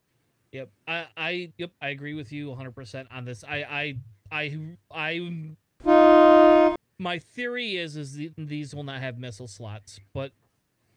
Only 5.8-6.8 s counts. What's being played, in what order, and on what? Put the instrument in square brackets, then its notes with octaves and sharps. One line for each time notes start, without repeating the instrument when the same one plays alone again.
[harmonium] D#4 F4